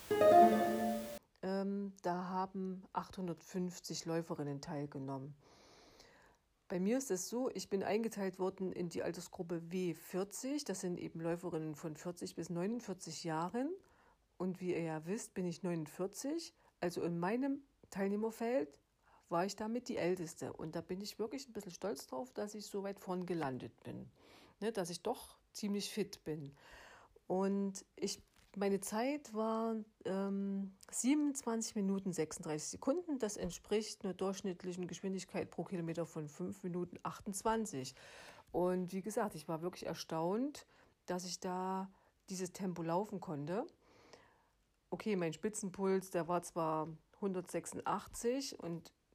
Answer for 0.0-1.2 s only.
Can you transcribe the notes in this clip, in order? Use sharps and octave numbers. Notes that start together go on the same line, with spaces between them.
G#4
D#5
F4
A3
D5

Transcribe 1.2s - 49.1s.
Ähm, da haben 850 Läuferinnen teilgenommen. Bei mir ist es so, ich bin eingeteilt worden in die Altersgruppe W40. Das sind eben Läuferinnen von 40 bis 49 Jahren. Und wie ihr ja wisst, bin ich 49. Also in meinem Teilnehmerfeld war ich damit die Älteste. Und da bin ich wirklich ein bisschen stolz drauf, dass ich so weit vorn gelandet bin. Ne, dass ich doch ziemlich fit bin. Und ich, meine Zeit war ähm, 27 Minuten 36 Sekunden. Das entspricht einer durchschnittlichen Geschwindigkeit pro Kilometer von 5 Minuten 28. Und wie gesagt, ich war wirklich erstaunt, dass ich da dieses Tempo laufen konnte. Okay, mein Spitzenpuls, der war zwar 186 und